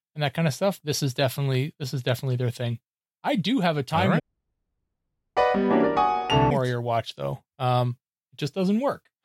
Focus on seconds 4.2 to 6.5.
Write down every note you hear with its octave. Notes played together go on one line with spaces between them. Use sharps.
B4 D5 D#5 F#5 B5
G3 B3
E3 A#3 C#4 D4 F#4 G4
A#4 D5
F#5 G#5 C#6 D#6
C2 D3 E3 A4 F7